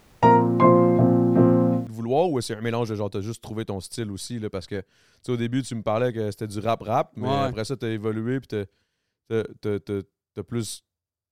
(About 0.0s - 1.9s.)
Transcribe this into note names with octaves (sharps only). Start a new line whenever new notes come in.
A#2 F3 C4 A#4 A#5
A#2 F3 C4 C5 C6
A#2 F3 C4
A#2 F3 C4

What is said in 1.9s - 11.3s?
de vouloir ou c'est un mélange de genre t'as juste trouvé ton style aussi là parce que tu sais au début tu me parlais que c'était du rap rap mais Ouais. après ça t'as évolué puis t'as- plus